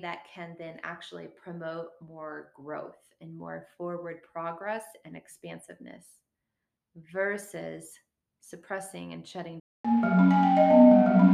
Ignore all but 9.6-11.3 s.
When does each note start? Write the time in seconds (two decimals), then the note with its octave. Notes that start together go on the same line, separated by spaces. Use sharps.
9.85 A#3
10.03 F#3
10.19 C#4
10.31 G#5
10.43 G5
10.57 D#5
10.70 B3
10.91 G3
11.06 F#3
11.19 C#4